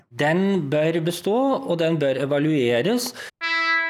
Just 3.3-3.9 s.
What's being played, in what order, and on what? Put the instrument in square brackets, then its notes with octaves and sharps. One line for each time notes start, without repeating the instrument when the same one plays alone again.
[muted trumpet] E4